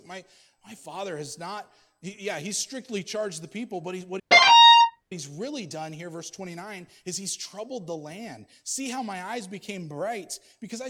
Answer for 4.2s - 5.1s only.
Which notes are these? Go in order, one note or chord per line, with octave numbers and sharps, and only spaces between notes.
F5
C6
G5
A#5